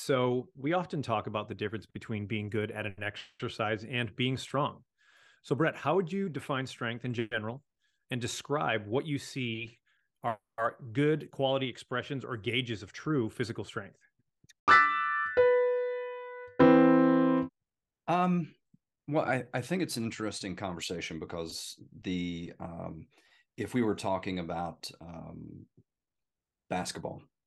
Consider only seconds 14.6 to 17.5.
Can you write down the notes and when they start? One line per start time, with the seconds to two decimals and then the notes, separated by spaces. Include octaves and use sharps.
14.68 D6 E6 F#6 A6 B6
15.37 B4
16.59 E3 C4 B4